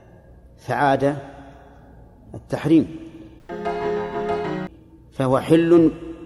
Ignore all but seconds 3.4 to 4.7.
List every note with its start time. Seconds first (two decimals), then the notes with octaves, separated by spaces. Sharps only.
3.49 F3 G#3
3.65 F2 F4 G#4
3.81 C#3 F3 G#3
3.96 F2
4.13 C#3 F3 G#3
4.28 F2 F4 G#4
4.44 D#3 F#3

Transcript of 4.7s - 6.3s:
فهو حل